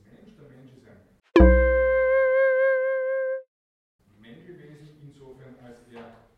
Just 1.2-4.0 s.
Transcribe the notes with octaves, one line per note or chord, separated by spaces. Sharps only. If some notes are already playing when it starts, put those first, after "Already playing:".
B1 E4 C5